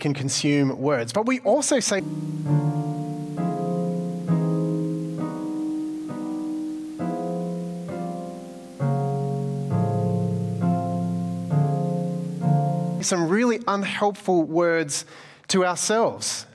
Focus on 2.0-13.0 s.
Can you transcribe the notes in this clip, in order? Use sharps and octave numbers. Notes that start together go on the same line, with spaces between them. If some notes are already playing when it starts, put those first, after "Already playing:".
Already playing: D#3 F#3 B3 D4
D3 F#3 A#3 D4 F4
F3 G#3 C4 E4
E3 G#3 C4 D#4
G3 B3 D#4 F#4
G3 B3 D#4
F3 G#3 B3 E4
G3 C4 F4
C#3 F#3 A#3
A2 F3 G#3
F3 A3 C4 F4
D3 F3 G#3 C4
D3 F3 A#3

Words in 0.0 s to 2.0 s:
can consume words, but we also say